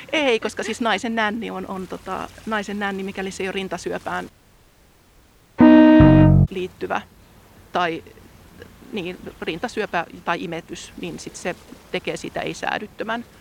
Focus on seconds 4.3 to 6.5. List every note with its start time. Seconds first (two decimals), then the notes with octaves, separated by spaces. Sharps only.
5.60 B3 D#4
6.00 F#1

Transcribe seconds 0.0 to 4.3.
ei, koska siis naisen nänni on, on tota, naisen nänni, mikäli se ei ole rintasyöpään